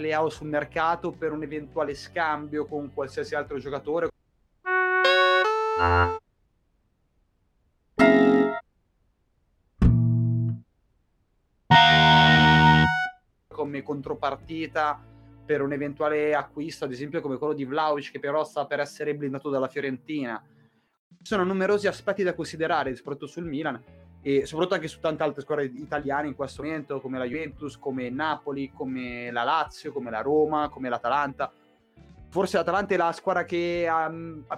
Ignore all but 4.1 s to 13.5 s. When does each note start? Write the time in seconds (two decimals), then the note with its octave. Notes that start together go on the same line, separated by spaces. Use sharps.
4.66 F#4
5.04 C#5
5.44 A4
5.79 F2 F6
7.99 F#1 C4 G#4 E5 F5 A#5
9.82 A#2 E3
11.71 D#2 F5 F#5 A#5